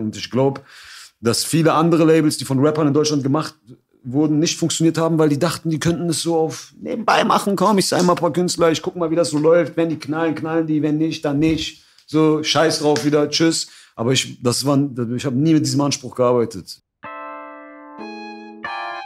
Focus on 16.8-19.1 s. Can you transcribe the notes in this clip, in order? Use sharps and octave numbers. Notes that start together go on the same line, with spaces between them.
D4 C5 E5
A3 E4 G#4 G#5
E4 F4 D5 F5 G5 G#5 A#5 D6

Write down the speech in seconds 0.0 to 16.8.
Und ich glaube, dass viele andere Labels, die von Rappern in Deutschland gemacht wurden, nicht funktioniert haben, weil die dachten, die könnten es so auf nebenbei machen. Komm, ich sei mal ein paar Künstler, ich guck mal, wie das so läuft. Wenn die knallen, knallen die, wenn nicht, dann nicht. So, scheiß drauf wieder, tschüss. Aber ich, das war, ich habe nie mit diesem Anspruch gearbeitet.